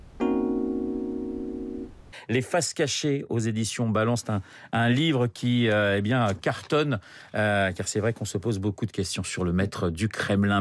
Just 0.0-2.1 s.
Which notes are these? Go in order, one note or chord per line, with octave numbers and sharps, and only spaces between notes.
A#3 C4 C#4 D#4 F#4 A#4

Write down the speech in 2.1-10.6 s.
les faces cachées aux éditions Balance, un, un livre qui euh, eh bien cartonne, euh, car c'est vrai qu'on se pose beaucoup de questions sur le maître du Kremlin.